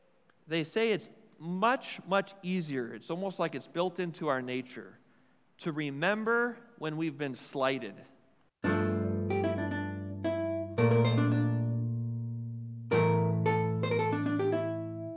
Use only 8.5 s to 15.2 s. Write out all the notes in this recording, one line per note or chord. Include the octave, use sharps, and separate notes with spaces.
G2 F3 A3 D4
G4
E4
D4
D4
E4
A#2 A3 A#4
A#4
C5
D4
D4
A2 E3 A3 A#4
A4
C5
A#4
A4
D4
D4
G4
E4